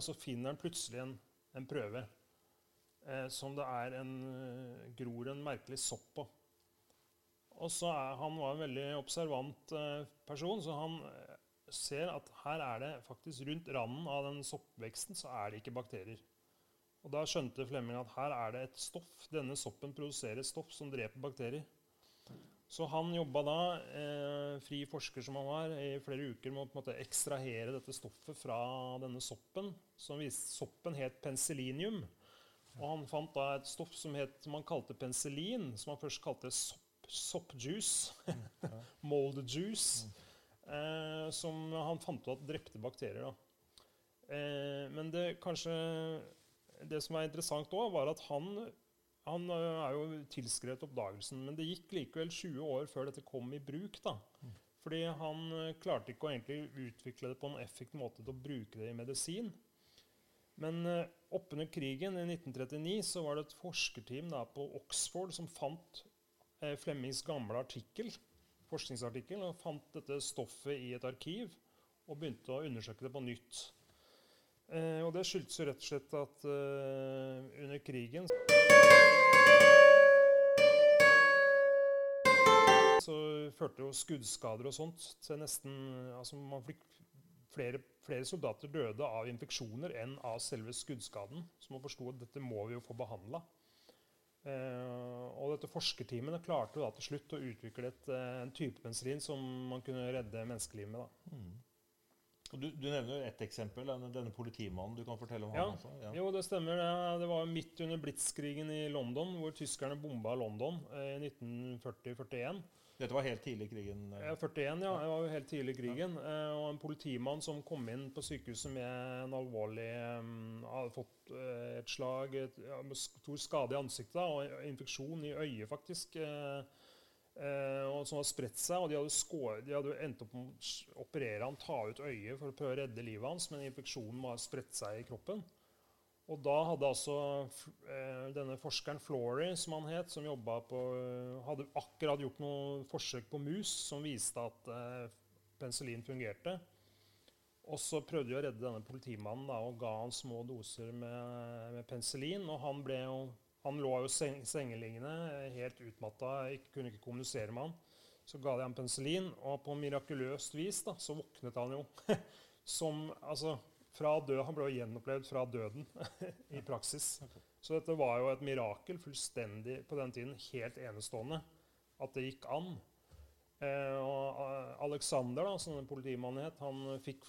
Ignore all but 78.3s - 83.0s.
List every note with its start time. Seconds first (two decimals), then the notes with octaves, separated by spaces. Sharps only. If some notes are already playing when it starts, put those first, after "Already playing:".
Already playing: B4
78.49 D5
78.70 C#5
78.83 C#5
78.90 C5
79.33 C#5
79.46 D5
79.60 C#5
80.58 D5
81.00 C#5
82.25 C5
82.46 A4
82.67 G4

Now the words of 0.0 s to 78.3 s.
og så finner han plutselig en, en prøve eh, som det er en uh, gror en merkelig sopp på. Og så er, Han var en veldig observant eh, person, så han eh, ser at her er det faktisk rundt randen av den soppveksten så er det ikke bakterier. Og Da skjønte Flemming at her er det et stoff. Denne soppen produserer stoff som dreper bakterier. Så han jobba da, eh, fri forsker som han var, i flere uker med å på en måte ekstrahere dette stoffet fra denne soppen. Som viste, soppen het penicillinium. Og han fant da et stoff som, het, som han kalte penicillin, som han først kalte sopp soppjuice, mold juice, eh, som han fant ut at drepte bakterier. Eh, men det kanskje det som er interessant òg, var at han, han eh, er jo tilskrevet oppdagelsen. Men det gikk likevel 20 år før dette kom i bruk. da. Fordi han eh, klarte ikke å egentlig utvikle det på en effektiv måte til å bruke det i medisin. Men uh, oppunder krigen i 1939 så var det et forskerteam da, på Oxford som fant Eh, Flemmings gamle artikkel, forskningsartikkel og fant dette stoffet i et arkiv og begynte å undersøke det på nytt. Eh, og Det skyldtes jo rett og slett at eh, under krigen